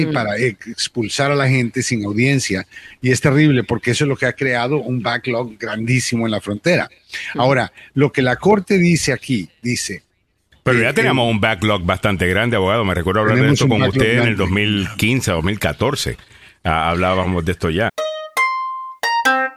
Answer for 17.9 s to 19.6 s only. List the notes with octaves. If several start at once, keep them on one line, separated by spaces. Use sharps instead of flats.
D#5
C6
A#5
C4